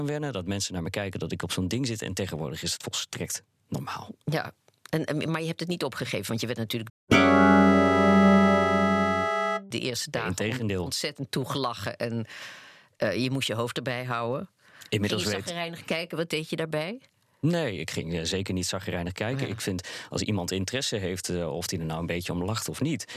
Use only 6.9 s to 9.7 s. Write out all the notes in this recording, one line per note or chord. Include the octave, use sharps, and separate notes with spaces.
F#2 G3 C#4 G#4 E5 F#5 D6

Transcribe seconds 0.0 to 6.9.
aan wennen. Dat mensen naar me kijken dat ik op zo'n ding zit. En tegenwoordig is het volstrekt normaal. Ja, en, maar je hebt het niet opgegeven. Want je werd natuurlijk